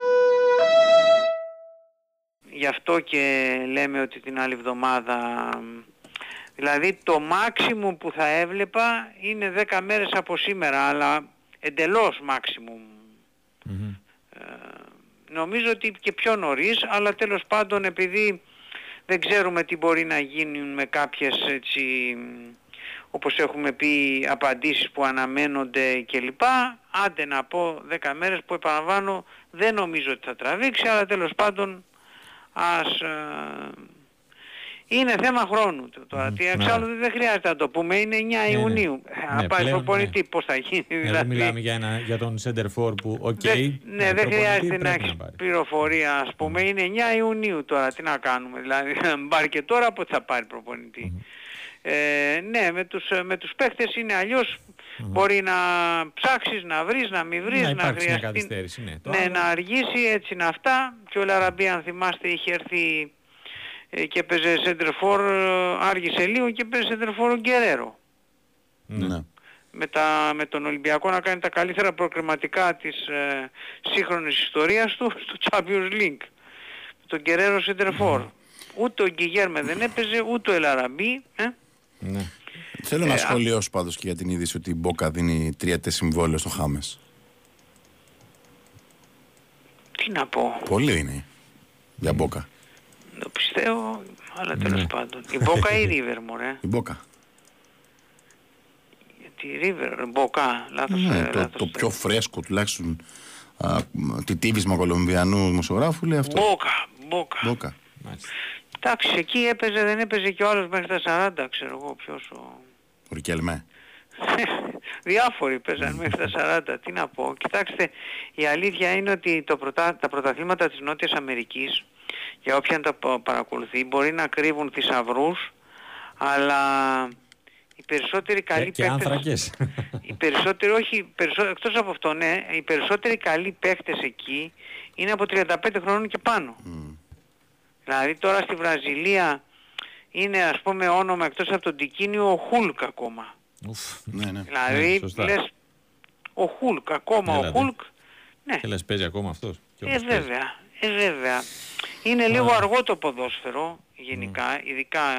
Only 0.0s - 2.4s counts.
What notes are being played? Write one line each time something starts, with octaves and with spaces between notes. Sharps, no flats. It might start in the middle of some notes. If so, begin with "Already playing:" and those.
Already playing: B4
E5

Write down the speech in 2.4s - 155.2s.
Γι' αυτό και λέμε ότι την άλλη εβδομάδα... Δηλαδή το maximum που θα έβλεπα είναι 10 μέρες από σήμερα, αλλά εντελώς maximum. Ε, νομίζω ότι και πιο νωρίς, αλλά τέλος πάντων επειδή δεν ξέρουμε τι μπορεί να γίνει με κάποιες έτσι, όπως έχουμε πει απαντήσεις που αναμένονται κλπ. Άντε να πω 10 μέρες που επαναλαμβάνω δεν νομίζω ότι θα τραβήξει, αλλά τέλος πάντων ας... ε, είναι θέμα χρόνου το- τώρα. Τι εξάλλου δεν χρειάζεται να το πούμε. Είναι 9 Ιουνίου. ναι, Να πάει πλέον, προπονητή πώς θα γίνει. Εδώ δηλαδή. μιλάμε για, ένα, για τον center for που, οκ, Δεν- με ναι, δεν προπονητή χρειάζεται να πρέπει έχεις πάρει. πληροφορία ας πούμε. Είναι 9 Ιουνίου τώρα. Τι να κάνουμε. Δηλαδή αν πάρει και τώρα πότε θα πάρει προπονητή. Ε, ναι, με τους, με τους παίχτες είναι αλλιώς μπορεί να ψάξεις, να βρεις, να μην βρεις, Να να, υπάρξει μια χρειαστεί καθυστέρηση, ναι. Το ναι, άλλο- να αργήσει, έτσι είναι αυτά. Και ο Λαραμπή αν θυμάστε είχε έρθει ε, και παίζε σέντερφορ, άργησε λίγο και παίζε σέντερφορ ο Γκερέρο. ναι. Με, τα, με τον Ολυμπιακό να κάνει τα καλύτερα προκριματικά της ε, σύγχρονης ιστορίας του στο Champions League. Τον Γκερέρο σέντερφορ. Ούτε ο Γκυγέρμε δεν έπαιζε, ούτε ο Ελαραμπή. Ε; Ναι. Θέλω να σχολιώσω πάντως και για την είδηση ότι η Μπόκα δίνει τριετές συμβόλαιο στο Χάμες. Τι να πω. Πολύ είναι για Μπόκα. Το πιστεύω, αλλά τέλος πάντων. Η Μπόκα ή η Ρίβερ μωρέ; Η Μπόκα. Τη Ρίβερ, Μπόκα, λάθος. Ναι, ε, το, λάθος το πιο φρέσκο τουλάχιστον α, τη τύβισμα Κολομβιανού δημοσιογράφου λέει αυτό. Μπόκα, Μπόκα. Μπόκα. Εντάξει, εκεί έπαιζε, δεν έπαιζε και ο άλλος μέχρι τα 40, ξέρω εγώ ποιος ο... Ο Ρικέλμε. Διάφοροι παίζαν μέχρι τα 40, τι να πω. Κοιτάξτε, η αλήθεια είναι ότι το πρωτα... τα πρωταθλήματα της Νότιας Αμερικής, για όποιον τα πα- παρακολουθεί, μπορεί να κρύβουν θησαυρούς, Αλλά οι περισσότεροι καλοί Και, και παίκτες... άνθρακες. Οι περισσότεροι, όχι, περισσο... εκτός από αυτό, ναι, οι περισσότεροι καλοί παίκτες εκεί είναι από 35 χρόνων και πάνω. Δηλαδή τώρα στη Βραζιλία είναι ας πούμε όνομα εκτός από τον Τικίνιο ο Χούλκ ακόμα. Ουφ. Ναι, ναι. Δηλαδή Ναι, σωστά. λες ο Χούλκ, ακόμα Έλατε. ο Χούλκ, ναι. Και λες παίζει ακόμα αυτός. Και Ε όπως παίζει. βέβαια, ε βέβαια. Είναι λίγο αργό το ποδόσφαιρο γενικά, ειδικά